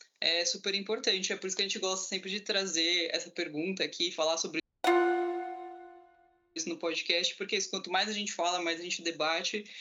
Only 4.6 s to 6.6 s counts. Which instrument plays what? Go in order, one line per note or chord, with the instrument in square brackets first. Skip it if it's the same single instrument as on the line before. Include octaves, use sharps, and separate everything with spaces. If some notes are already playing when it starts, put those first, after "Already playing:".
[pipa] F4 F#5